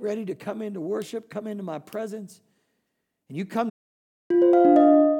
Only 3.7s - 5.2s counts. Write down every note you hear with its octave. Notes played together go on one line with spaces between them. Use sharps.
F4
C5
F5
D4
D#5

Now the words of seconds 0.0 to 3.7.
ready to come into worship, come into my presence, and you come